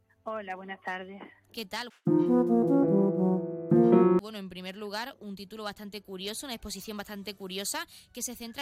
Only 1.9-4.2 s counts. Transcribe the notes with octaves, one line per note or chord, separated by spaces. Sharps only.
F3 D#4
B3
A#3
E3
C#4
E3
G3
F#3
F3 A#3
F#3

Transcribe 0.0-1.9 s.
Hola, buenas tardes. ¿Qué tal?